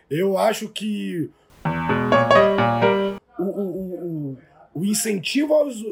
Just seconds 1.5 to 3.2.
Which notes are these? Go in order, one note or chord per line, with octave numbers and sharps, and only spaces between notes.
E2
B2 G#3
A#2 C#5
C#5
G3 D#5
A#2
G3 A#4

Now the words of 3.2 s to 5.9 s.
o, o, o, o incentivo